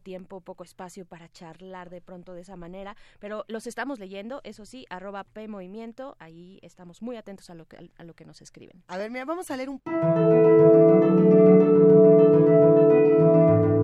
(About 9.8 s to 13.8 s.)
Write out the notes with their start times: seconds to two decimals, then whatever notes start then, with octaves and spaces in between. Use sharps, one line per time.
9.86 E4
10.02 E3
10.16 A4
10.30 B3
10.44 E4
10.59 E3
10.73 D4
10.88 F#3
11.02 A4
11.17 A3
11.31 D4
11.46 F#3
11.60 A4
11.75 E3
11.89 E3
12.04 D4
12.19 A4
12.33 E3
12.46 E4
12.61 E3
12.76 A4
12.90 B3
13.05 E4
13.19 E3
13.34 D4
13.48 A2
13.63 A2